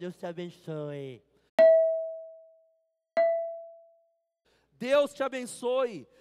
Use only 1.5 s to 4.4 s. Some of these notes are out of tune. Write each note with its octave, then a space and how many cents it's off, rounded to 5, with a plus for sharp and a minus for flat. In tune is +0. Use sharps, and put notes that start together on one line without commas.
E5 -25
E5 +20